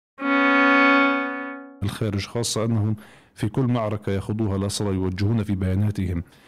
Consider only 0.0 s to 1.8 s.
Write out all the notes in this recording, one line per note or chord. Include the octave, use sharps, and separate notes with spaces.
B3 C#4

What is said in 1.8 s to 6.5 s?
الخارج خاصة أنهم في كل معركة يخوضوها الأسرى يوجهون في بياناتهم